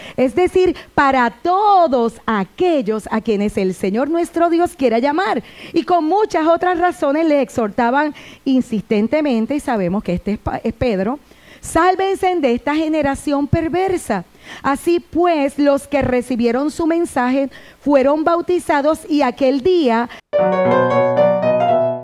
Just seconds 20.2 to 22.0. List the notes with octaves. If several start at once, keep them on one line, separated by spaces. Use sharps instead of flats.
D5
F#3
C#5
B2
C5
B2 C#5
F#3 D5
B2 D#5
F5
B2 E5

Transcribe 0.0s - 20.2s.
Es decir, para todos aquellos a quienes el Señor nuestro Dios quiera llamar. Y con muchas otras razones le exhortaban insistentemente, y sabemos que este es Pedro, sálvense de esta generación perversa. Así pues, los que recibieron su mensaje fueron bautizados y aquel día